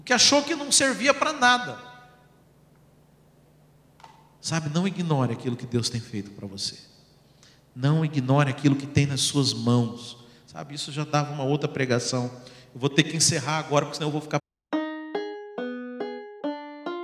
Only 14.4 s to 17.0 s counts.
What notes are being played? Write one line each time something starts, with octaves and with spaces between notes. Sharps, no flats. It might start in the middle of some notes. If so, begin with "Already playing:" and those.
D#4
G#4
B3
G#4
D4
F4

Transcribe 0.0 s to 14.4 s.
que achou que não servia para nada. Sabe, não ignore aquilo que Deus tem feito para você. Não ignore aquilo que tem nas suas mãos. Sabe, isso já dava uma outra pregação. Eu vou ter que encerrar agora, porque senão eu vou ficar